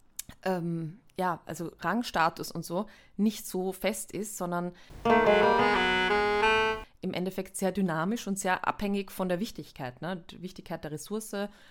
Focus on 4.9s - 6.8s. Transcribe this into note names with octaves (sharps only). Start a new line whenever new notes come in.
D#3 A3 A#3
F#3 G#3
G3 A#3
G#3 B3
F#3
G#3
A3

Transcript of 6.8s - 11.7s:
im Endeffekt sehr dynamisch und sehr abhängig von der Wichtigkeit, ne? Die Wichtigkeit der Ressource ja.